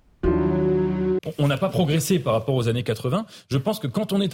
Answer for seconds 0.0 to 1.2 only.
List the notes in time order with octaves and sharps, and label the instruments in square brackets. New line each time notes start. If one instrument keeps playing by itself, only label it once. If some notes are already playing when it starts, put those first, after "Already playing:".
[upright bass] D#2 D#3 [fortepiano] F3 [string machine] F#3 [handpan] D4 E4